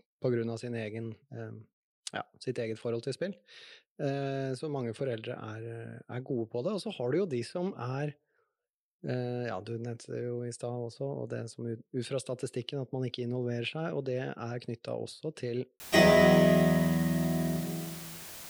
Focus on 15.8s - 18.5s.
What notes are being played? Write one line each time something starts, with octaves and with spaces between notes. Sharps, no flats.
E2 F#3 E4 D#5 G5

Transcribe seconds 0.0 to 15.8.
på grunn av sin egen, uh, ja, sitt eget forhold til spill. så mange foreldre er, er gode på det. Og så har du jo de som er ja, du nevnte det jo i stad også, og det som ut fra statistikken at man ikke involverer seg, og det er knytta også til